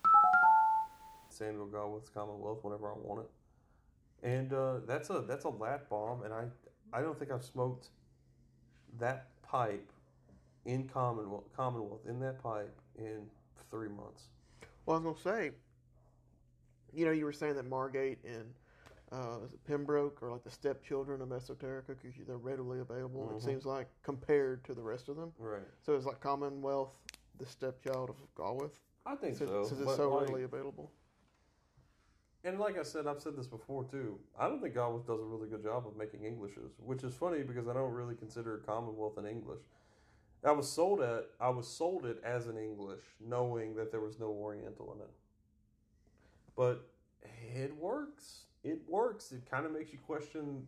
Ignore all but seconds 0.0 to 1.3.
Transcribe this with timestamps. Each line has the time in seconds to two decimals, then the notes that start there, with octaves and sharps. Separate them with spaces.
0.05 E6
0.14 G#5
0.24 F#5
0.33 F6
0.43 A5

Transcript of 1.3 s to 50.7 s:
Samuel Gawith's Commonwealth whenever I want it, and uh, that's a that's a lat bomb. And I I don't think I've smoked that pipe in Commonwealth Commonwealth in that pipe in three months. Well, I was to say, you know, you were saying that Margate and uh, is it Pembroke are like the stepchildren of Esoterica because they're readily available. Mhm. It seems like compared to the rest of them. Right. So it's like Commonwealth, the stepchild of Gawith, I think since, so. since it's so like- readily available. And like I said, I've said this before too. I don't think Gawith does a really good job of making Englishes, which is funny because I don't really consider Commonwealth an English. I was sold at I was sold it as an English, knowing that there was no Oriental in it. But it works. It works. It kind of makes you question